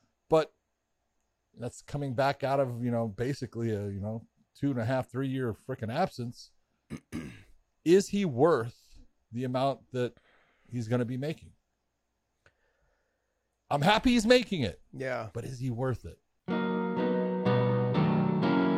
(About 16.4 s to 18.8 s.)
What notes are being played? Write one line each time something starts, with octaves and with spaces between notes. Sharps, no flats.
F#3 A#3 D#4
F#3 B3 D#4
B2 G3 B3 D#4
D#3 F#3 A3 D4
F#3 A#3 C#4 E4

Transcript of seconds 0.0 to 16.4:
but that's coming back out of you know basically a you know two and a half, three year freaking absence. Is he worth the amount that he's going to be making? I'm happy he's making it, Yeah. but is he worth it?